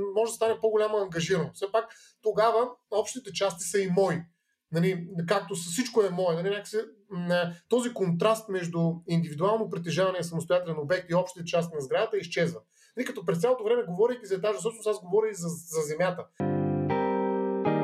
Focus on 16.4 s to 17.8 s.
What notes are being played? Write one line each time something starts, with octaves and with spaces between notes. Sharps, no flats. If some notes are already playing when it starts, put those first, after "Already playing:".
Already playing: G2 D3 G3 C4 F4
G3 C4 G4 A#4
D#3 G3 A#3 D#4 G#4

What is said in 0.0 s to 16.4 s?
може да стане по-голяма ангажираност. Все пак тогава общите части са и мои. Нали, както всичко е мое. Нали, някакси, този контраст между индивидуално притежаване и самостоятелен обект и общите части на сградата изчезва. Нали, като през цялото време, говорейки за етажа собственост, аз говоря и за, за земята.